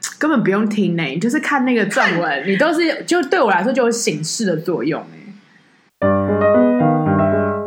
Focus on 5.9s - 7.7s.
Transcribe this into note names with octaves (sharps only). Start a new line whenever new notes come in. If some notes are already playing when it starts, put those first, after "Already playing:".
G2 D5
G#3
D#5
B3
D#3 F5
G2
E5
G#3